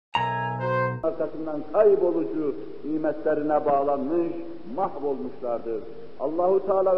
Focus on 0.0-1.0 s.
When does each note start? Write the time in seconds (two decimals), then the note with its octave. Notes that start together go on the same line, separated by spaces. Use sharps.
0.15 B1 A#4 E5 G#5 A#5
0.59 F#4 B4 C5